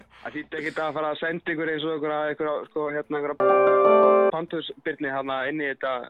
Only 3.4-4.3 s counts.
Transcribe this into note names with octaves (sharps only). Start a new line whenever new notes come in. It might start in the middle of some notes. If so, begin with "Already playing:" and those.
Already playing: C3 C5 D5 F5
C4 G5
F5
A3 D5
C5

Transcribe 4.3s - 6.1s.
pantusbyrni hérna inn í þetta,